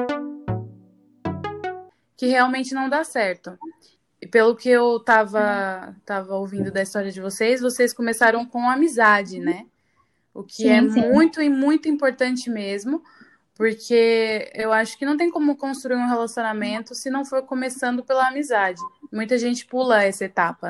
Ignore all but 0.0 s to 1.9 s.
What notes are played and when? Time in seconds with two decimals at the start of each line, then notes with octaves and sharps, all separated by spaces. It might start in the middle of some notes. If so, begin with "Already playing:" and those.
Already playing: B3
0.09 D4
0.48 A2 F#3
1.25 F#2 D3 F#3 E4
1.44 G#4
1.64 F#4